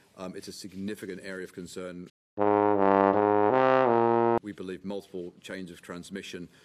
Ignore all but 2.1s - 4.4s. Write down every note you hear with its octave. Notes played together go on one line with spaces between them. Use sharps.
G#2
G2
G#2
C3
A#2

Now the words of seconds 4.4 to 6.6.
We believe multiple chains of transmission,